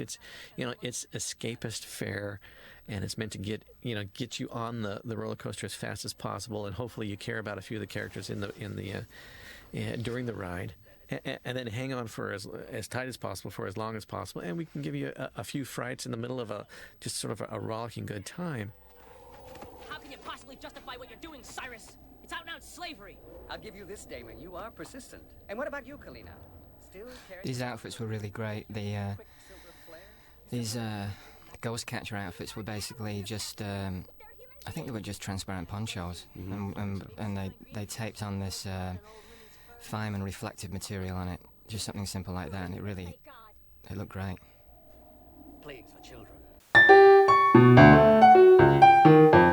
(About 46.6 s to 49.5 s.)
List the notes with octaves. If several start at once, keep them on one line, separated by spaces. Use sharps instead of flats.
A6
G4
C#6
B2
D2
A3
F#5
F#4
C#2
G5
D#3
F2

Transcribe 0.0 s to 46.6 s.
It's you know it's escapist fare, and it's meant to get you know get you on the, the roller coaster as fast as possible, and hopefully you care about a few of the characters in the in the uh, uh, during the ride. And, then hang on for as as tight as possible for as long as possible, and we can give you a, a few frights in the middle of a just sort of a, a rollicking good time. How can you possibly justify what you're doing, Cyrus? It's out and out slavery. I'll give you this, Damon. You are persistent. And what about you, Kalina? Still These outfits were really great. The uh, these uh, ghost catcher outfits were basically just. Um, I think they were just transparent ponchos, mm-hmm. and, and, and, they, they taped on this uh, fine and reflective material on it. Just something simple like that, and it really, it looked great. Plagues for children.